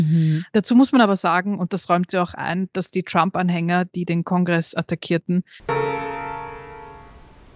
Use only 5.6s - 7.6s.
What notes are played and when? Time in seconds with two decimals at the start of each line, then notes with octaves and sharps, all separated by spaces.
5.69 C#3 A4 A#4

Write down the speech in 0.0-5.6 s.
Mhm. Dazu muss man aber sagen, und das räumt sie auch ein, dass die Trump-Anhänger, die den Kongress attackierten,